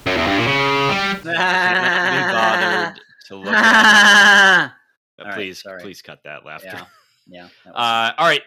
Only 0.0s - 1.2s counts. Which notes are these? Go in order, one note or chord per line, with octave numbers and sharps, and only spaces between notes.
F#2
E2
G2
A#2
C#3
G3